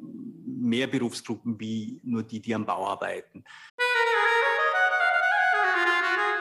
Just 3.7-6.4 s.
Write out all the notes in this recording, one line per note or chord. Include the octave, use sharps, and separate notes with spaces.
B4
A#4
A#4
G#4
A#4
C#5
D#5
F#5
F#5
F5
F5
F#5
G#5
F#5
G#4
F#4
F4
F4
F#4
G#4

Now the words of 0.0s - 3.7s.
mehr Berufsgruppen wie nur die, die am Bau arbeiten.